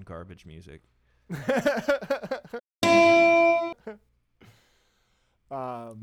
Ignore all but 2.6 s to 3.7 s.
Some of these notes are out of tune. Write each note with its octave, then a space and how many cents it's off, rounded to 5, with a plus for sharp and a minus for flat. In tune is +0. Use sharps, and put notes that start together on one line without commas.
E4 +35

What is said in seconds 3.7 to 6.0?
Um